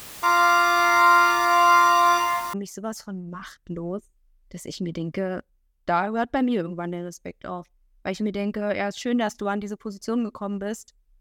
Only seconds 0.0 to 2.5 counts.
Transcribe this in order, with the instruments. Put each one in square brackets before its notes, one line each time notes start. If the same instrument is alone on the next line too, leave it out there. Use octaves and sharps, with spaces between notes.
[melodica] F4 F5 A#5 D6